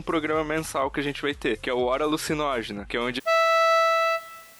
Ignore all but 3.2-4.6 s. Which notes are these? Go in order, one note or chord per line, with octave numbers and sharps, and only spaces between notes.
E5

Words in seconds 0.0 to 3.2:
programa mensal que a gente vai ter, que é o Hora Alucinógena, que é onde